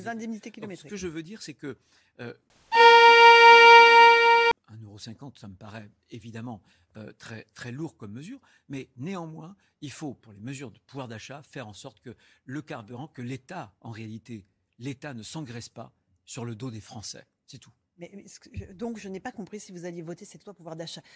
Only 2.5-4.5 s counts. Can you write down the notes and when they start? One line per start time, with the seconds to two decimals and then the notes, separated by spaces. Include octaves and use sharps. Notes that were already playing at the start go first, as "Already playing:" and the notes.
2.74 A#4 A#5